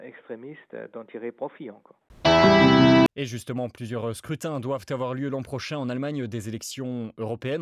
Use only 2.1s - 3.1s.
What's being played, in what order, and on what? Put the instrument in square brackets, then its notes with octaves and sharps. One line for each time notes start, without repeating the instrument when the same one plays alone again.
[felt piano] E2 [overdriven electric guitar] E4
[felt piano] G3
C3
C3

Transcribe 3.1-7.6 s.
Et justement, plusieurs scrutins doivent avoir lieu l'an prochain en Allemagne, des élections européennes